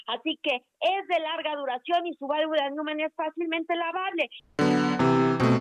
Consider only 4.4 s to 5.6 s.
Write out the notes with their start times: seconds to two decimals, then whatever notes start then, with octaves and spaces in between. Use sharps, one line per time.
4.59 D3 F#3 B3
4.99 C3 E3
5.40 B2 A3 C4